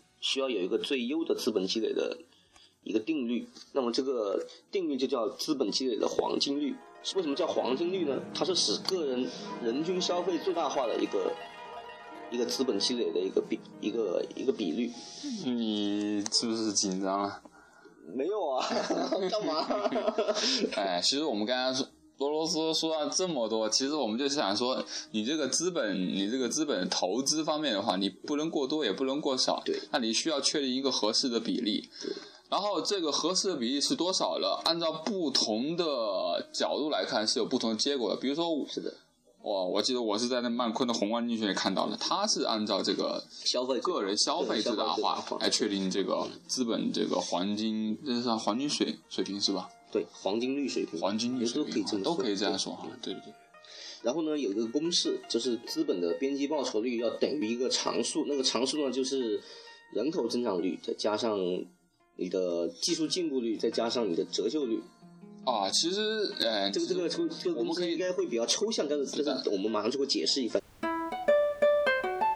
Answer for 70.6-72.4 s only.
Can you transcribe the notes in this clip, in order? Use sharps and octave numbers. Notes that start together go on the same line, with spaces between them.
E4
F#5
D5
D5
C5
F#4
A5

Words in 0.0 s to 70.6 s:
需要有一个最优的资本积累的一个定律。那么这个定律就叫资本积累的黄金率。为什么叫黄金率呢？它是使个人人均消费最大化的一个一个资本积累的一个比一个一个比率。你是不是紧张了？没有啊，干嘛？哎，其实我们刚刚说俄罗斯说了这么多，其实我们就是想说，你这个资本，你这个资本投资方面的话，你不能过多，也不能过少，对，那你需要确定一个合适的比例。对。然后这个合适的比例是多少了？按照不同的角度来看，是有不同的结果的。比如说，是的，哇，我记得我是在那曼昆的宏观经济学看到的，它是按照这个消费个人消费最大化来确定这个资本这个黄金，这是黄金水水平是吧？对，黄金率水平，黄金率水平都可以都可以这样说说哈。对对对。然后呢，有一个公式，就是资本的边际报酬率要等于一个常数，那个常数呢就是人口增长率再加上。你的技术进步率再加上你的折旧率，啊，其实，呃，这个这个抽这个公司应该会比较抽象，但是这个我们马上就会解释一番。